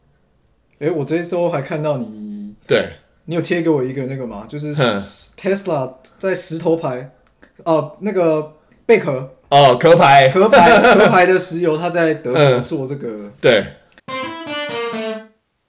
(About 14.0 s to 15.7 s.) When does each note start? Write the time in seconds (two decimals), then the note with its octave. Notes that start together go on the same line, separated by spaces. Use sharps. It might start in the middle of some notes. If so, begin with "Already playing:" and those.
14.08 C4
14.23 E4
14.47 D4
14.69 A#3
14.93 A3